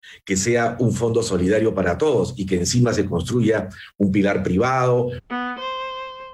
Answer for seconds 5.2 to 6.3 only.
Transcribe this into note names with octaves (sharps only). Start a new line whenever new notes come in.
B3
C5